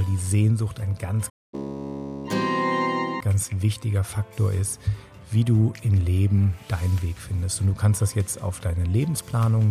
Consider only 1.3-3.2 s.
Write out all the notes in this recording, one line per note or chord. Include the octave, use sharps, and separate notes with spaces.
C#2
B2 E3 G3 C4 A#5 C6